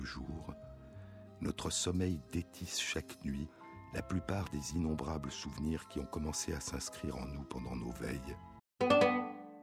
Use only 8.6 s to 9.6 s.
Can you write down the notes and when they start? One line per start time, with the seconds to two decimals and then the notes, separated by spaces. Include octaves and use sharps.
8.81 B3
8.90 D4
9.01 B3